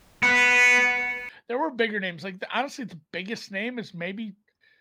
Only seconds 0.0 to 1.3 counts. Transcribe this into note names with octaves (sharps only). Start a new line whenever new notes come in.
B3